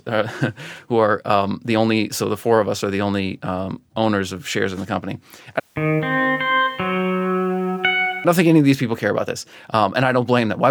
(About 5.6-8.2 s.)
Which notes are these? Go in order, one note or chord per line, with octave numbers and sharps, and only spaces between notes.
D#3
C4
C5
F#3
F#5